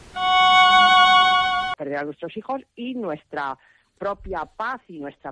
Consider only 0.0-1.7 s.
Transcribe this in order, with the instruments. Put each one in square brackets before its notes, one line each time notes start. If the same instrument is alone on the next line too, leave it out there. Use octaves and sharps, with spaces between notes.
[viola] F#5 C#6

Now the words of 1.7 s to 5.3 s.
perder a nuestros hijos y nuestra propia paz y nuestra